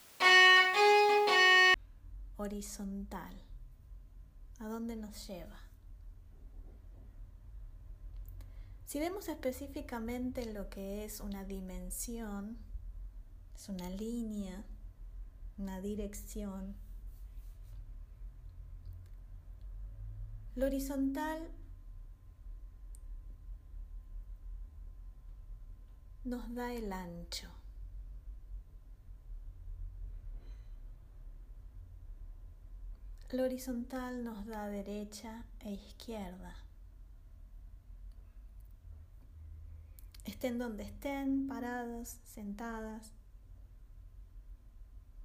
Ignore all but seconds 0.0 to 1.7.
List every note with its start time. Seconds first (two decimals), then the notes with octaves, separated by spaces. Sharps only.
0.20 F#4
0.74 G#4
1.26 F#4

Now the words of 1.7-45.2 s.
Horizontal. ¿A dónde nos lleva? Si vemos específicamente lo que es una dimensión, es una línea, una dirección. Lo horizontal nos da el ancho. Lo horizontal nos da derecha e izquierda. Estén donde estén, parados, sentadas.